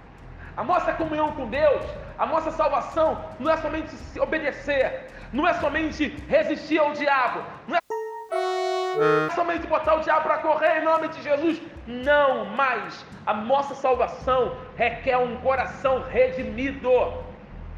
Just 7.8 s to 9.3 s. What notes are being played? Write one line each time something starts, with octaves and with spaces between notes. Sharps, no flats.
A4 A#5
F#4 E5 F5 C#6
D#3 A4